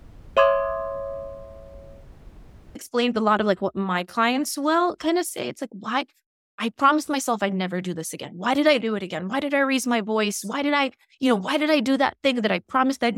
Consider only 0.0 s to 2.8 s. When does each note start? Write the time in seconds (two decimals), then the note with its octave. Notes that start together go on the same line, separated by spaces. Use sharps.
0.37 C#5 E5 C6 D6 D#6 G#6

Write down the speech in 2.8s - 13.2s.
explained a lot of like what my clients will kind of say. It's like, why? I promised myself I'd never do this again. Why did I do it again? Why did I raise my voice? Why did I, you know, why did I do that thing that I promised I'd